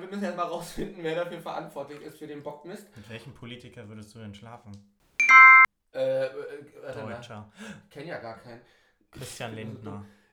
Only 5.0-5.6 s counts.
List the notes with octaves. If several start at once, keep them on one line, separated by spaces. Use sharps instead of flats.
D7
C6 E6 G6 C7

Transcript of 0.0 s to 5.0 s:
Wir müssen ja mal rausfinden, wer dafür verantwortlich ist für den Bockmist. Mit welchem Politiker würdest du denn schlafen?